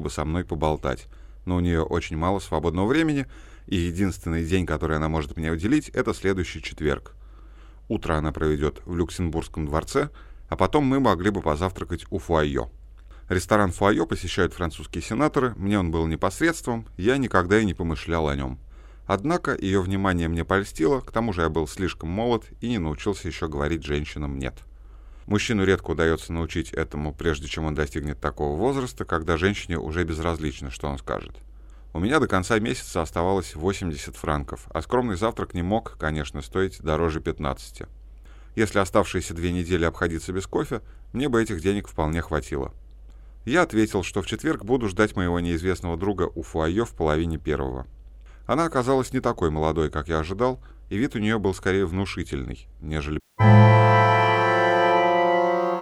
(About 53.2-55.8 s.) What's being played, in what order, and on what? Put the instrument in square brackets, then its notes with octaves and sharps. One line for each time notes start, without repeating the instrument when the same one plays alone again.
[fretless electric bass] A2 G#3 [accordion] F3 F#3 [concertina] E4 A4 G5 [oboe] B5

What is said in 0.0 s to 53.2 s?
бы со мной поболтать. Но у нее очень мало свободного времени, и единственный день, который она может мне уделить, это следующий четверг. Утро она проведет в Люксембургском дворце, а потом мы могли бы позавтракать у Фуайо. Ресторан Фуайо посещают французские сенаторы, мне он был непосредством, я никогда и не помышлял о нем. Однако ее внимание мне польстило, к тому же я был слишком молод и не научился еще говорить женщинам «нет». Мужчину редко удается научить этому, прежде чем он достигнет такого возраста, когда женщине уже безразлично, что он скажет. У меня до конца месяца оставалось 80 франков, а скромный завтрак не мог, конечно, стоить дороже 15. Если оставшиеся две недели обходиться без кофе, мне бы этих денег вполне хватило. Я ответил, что в четверг буду ждать моего неизвестного друга у фуайо в половине первого. Она оказалась не такой молодой, как я ожидал, и вид у нее был скорее внушительный, нежели